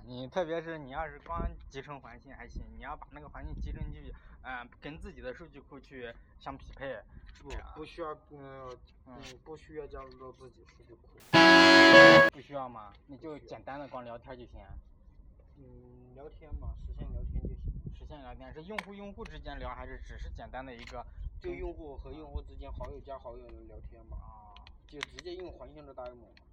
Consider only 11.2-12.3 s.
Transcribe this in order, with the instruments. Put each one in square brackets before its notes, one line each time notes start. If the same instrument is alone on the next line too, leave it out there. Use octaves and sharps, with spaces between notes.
[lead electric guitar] F#3 C#4 [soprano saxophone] E4 [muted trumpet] G#5
[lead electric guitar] D#2 B3 [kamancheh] C#5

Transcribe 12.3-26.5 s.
不需要吗？你就简单的光聊天就行。嗯，聊天嘛，实现聊天就行。实现聊天是用户用户之间聊，还是只是简单的一个？就用户和用户之间，好友加好友的聊天嘛。啊。就直接用环境的 demo，